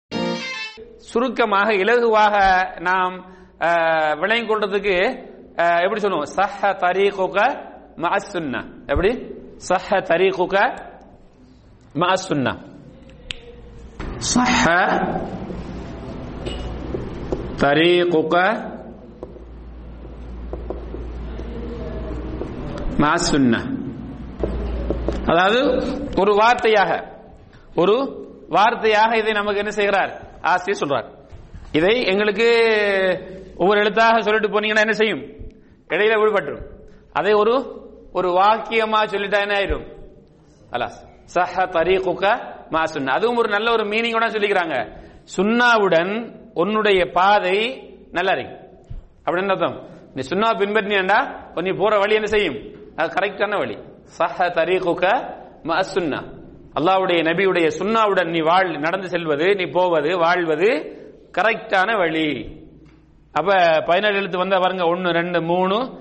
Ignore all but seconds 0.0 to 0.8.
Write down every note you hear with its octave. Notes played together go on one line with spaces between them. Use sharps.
F3 A#3 D4 A#4
A#4
A#4
C5
A4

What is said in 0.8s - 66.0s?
சுருக்கமாக இலகுவாக நாம் அஹ், விளங்கிக் கொள்றதுக்கு எப்படி சொல்லுவோம்? சஹ தரீகுக மஅசுன்னா எப்படி சஹ தரீகுக மஅசுன்னா சஹ தரீகுக மஅசுன்னா அதாவது ஒரு வார்த்தையாக ஒரு வார்த்தையாக இதை நமக்கு என்ன செய்கிறார்? ஆசிரியர் சொல்றார். இதை எங்களுக்கு ஒவ்வொரு எழுத்தாக சொல்லிட்டு போனீங்கன்னா என்ன செய்யும்? இடையில விடுபட்டுரும். அதை ஒரு ஒரு வாக்கியமா சொல்லிட்டா என்ன ஆயிரும் அலாஸ் சஹ தரீகுக மா சுன்னா அதுவும் ஒரு நல்ல ஒரு மீனிங்கோட சொல்லிக்கிறாங்க சுண்ணாவுடன் உன்னுடைய பாதை நல்லா இருக்கு அப்படின்னு அர்த்தம் நீ சுண்ணா பின்பற்றினா நீ போற வழி என்ன செய்யும் அது கரெக்டான வழி சஹ தரீகுக மா சுன்னா அல்லாவுடைய நபியுடைய சுண்ணாவுடன் நீ வாழ் நடந்து செல்வது நீ போவது வாழ்வது கரெக்டான வழி அப்ப பதினேழு எழுத்து வந்தா பாருங்க ஒன்னு ரெண்டு மூணு